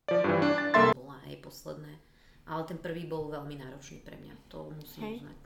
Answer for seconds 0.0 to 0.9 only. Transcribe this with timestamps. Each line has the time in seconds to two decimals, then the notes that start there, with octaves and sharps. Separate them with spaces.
0.08 F3 D5
0.24 G2 E3
0.42 D4
0.58 A6
0.74 C2 A#3 A4 E5 C6 A6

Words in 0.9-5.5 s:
bola, hej, posledné. Ale ten prvý bol veľmi náročný pre mňa, to musím Hej. uznať.